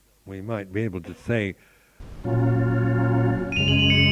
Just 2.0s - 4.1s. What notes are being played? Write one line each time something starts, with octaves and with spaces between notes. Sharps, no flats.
A#2 F#3 C#4 F4
D#7
F#2 C#3 G#3 F7
F#7
F7
C#7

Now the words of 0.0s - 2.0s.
We might be able to say